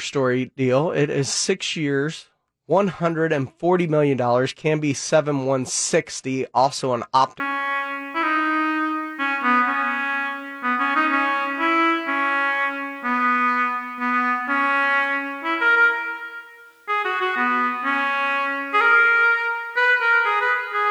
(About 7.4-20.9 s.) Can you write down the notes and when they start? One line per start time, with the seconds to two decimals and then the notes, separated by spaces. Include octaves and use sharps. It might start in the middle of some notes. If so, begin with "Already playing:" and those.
Already playing: C#4
8.15 E4
8.23 D#4
9.19 C#4
9.43 B3
9.68 C#4
10.63 B3
10.80 C#4
10.95 D#4
11.12 C#4
11.60 E4
12.08 C#4
13.04 B3
14.00 B3
14.48 C#4
15.44 E4
15.61 A#4
15.77 A#4
16.89 G#4
17.05 F#4
17.21 F#4
17.37 B3
17.85 C#4
18.74 G#4
18.81 A#4
19.77 B4
20.01 A#4
20.25 G#4
20.41 B4
20.73 G#4